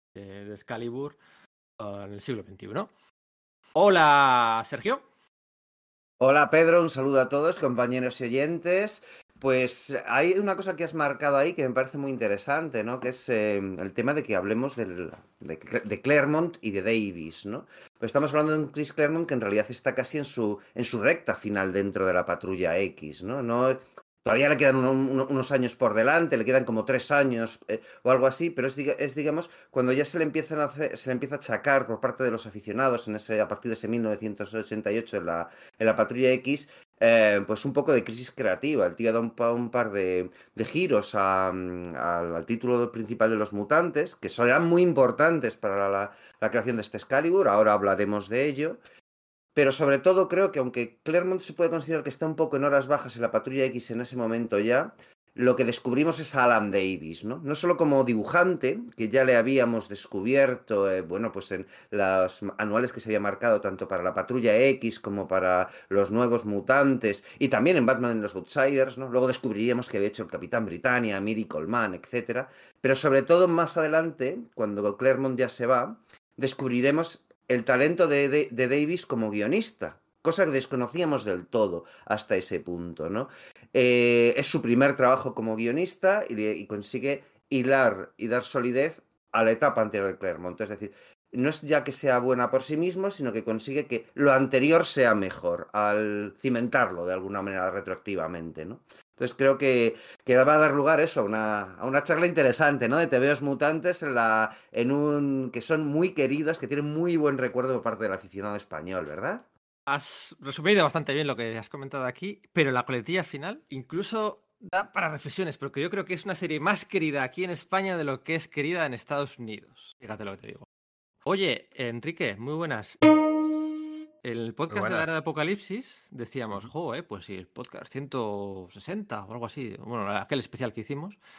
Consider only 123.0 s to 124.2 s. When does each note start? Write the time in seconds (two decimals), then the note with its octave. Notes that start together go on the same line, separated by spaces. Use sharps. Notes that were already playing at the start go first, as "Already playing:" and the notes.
123.02 D#4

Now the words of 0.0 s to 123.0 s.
de, de Excalibur en el siglo XXI. Hola, Sergio. Hola Pedro, un saludo a todos, compañeros y oyentes. Pues hay una cosa que has marcado ahí que me parece muy interesante, ¿no? Que es eh, el tema de que hablemos del, de, de, Claremont y de Davis, ¿no? Pues estamos hablando de un Chris Claremont que en realidad está casi en su, en su recta final dentro de la patrulla X, ¿no? no Todavía le quedan un, un, unos años por delante, le quedan como tres años eh, o algo así, pero es, es, digamos, cuando ya se le, empiezan a hacer, se le empieza a achacar por parte de los aficionados en ese, a partir de ese 1988 en la, en la Patrulla X, eh, pues un poco de crisis creativa. El tío da un, un par de, de giros a, a, al título principal de los mutantes, que serán muy importantes para la, la, la creación de este Excalibur, ahora hablaremos de ello. Pero sobre todo creo que aunque Claremont se puede considerar que está un poco en horas bajas en la patrulla X en ese momento ya, lo que descubrimos es a Alan Davis, ¿no? No solo como dibujante, que ya le habíamos descubierto, eh, bueno, pues en los anuales que se había marcado tanto para la Patrulla X como para los nuevos mutantes y también en Batman en los Outsiders, ¿no? Luego descubriríamos que había hecho el Capitán Britannia, Miri Coleman, etc. Pero sobre todo más adelante, cuando Claremont ya se va, descubriremos el talento de, Davis como guionista, cosa que desconocíamos del todo hasta ese punto, ¿no? Eh, es su primer trabajo como guionista y, consigue hilar y dar solidez a la etapa anterior de Claremont, es decir, no es ya que sea buena por sí mismo, sino que consigue que lo anterior sea mejor al cimentarlo de alguna manera retroactivamente, ¿no? Entonces creo que, que va a dar lugar eso, a una, a una charla interesante, ¿no? De TVOs mutantes en, la, en un que son muy queridos, que tienen muy buen recuerdo por parte del aficionado español, ¿verdad? Has resumido bastante bien lo que has comentado aquí, pero la coletilla final incluso da para reflexiones, porque yo creo que es una serie más querida aquí en España de lo que es querida en Estados Unidos. Fíjate lo que te digo. Oye, Enrique, muy buenas.